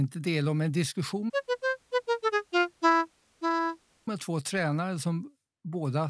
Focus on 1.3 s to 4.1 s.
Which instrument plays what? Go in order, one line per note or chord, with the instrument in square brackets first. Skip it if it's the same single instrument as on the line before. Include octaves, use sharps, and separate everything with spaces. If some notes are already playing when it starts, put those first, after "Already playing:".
[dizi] C#5
B4
C5
B4
A#4
A4
G#4
F4
E4
E4